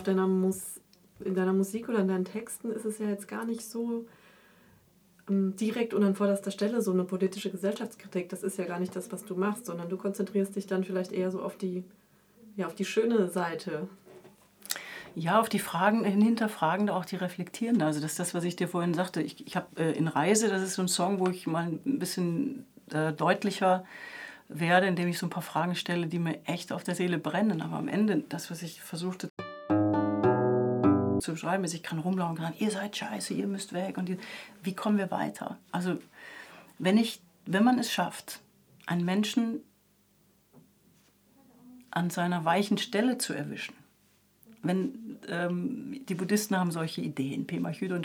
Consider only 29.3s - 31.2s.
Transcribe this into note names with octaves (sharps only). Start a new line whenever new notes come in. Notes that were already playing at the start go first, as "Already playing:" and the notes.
D5
G#2
D4
B2
G2